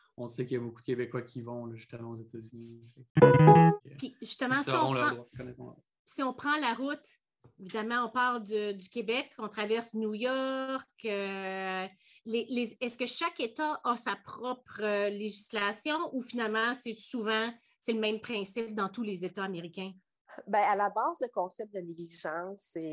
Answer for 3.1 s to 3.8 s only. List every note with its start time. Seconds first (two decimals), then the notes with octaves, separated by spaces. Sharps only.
3.17 D#3
3.22 C#3 B4
3.34 C#3
3.39 D#3
3.47 G#4
3.55 E3